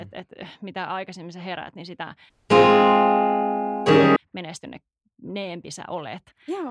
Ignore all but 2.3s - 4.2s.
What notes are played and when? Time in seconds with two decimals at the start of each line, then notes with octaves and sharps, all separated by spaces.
2.50 G#3 C4 F4 G#4
3.86 D#3 G3 C#4 G#4 C#5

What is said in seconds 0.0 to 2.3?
että et, mitä aikaisemmin sä heräät, niin sitä